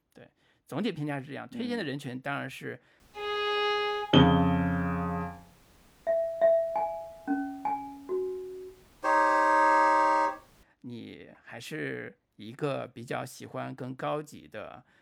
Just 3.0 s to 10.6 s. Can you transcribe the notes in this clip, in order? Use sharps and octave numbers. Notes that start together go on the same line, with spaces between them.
G#4
F2 C#3 G7
E5
E5
G#5
C#4
G#5
F#4
D#4 G4 C5 C#5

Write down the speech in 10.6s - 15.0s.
你还是一个比较喜欢更高级的。